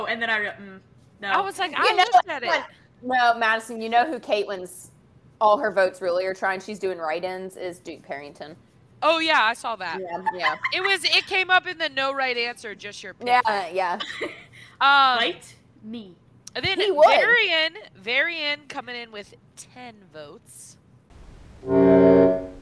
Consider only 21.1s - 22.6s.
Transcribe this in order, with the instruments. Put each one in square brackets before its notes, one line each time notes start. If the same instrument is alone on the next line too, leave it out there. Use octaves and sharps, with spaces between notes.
[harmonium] F#2 C3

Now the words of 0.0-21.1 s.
And then I, mm, no. I was like, I you looked at it. No, Madison, you know who Caitlyn's all her votes really are trying. She's doing write-ins. Is Duke Perrington. Oh yeah, I saw that. Yeah, yeah. It was. It came up in the no right answer, just your pick. Yeah, yeah. um, right me. And then Varian, Varian coming in with ten votes.